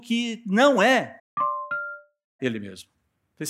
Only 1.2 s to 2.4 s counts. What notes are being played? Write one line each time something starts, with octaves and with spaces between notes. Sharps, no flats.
D6
D5 C6
D5 F6